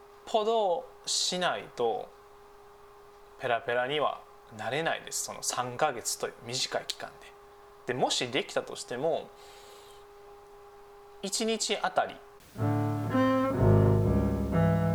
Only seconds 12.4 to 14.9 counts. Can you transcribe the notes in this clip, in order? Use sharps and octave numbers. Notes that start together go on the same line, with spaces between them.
A2 D3
C4
G#1 C3
C#2 G3
G#2 E3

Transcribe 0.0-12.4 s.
ぽどしないとペラペラにはなれないです。その3ヶ月という短い期間で。でもしできたとしても 1日あたり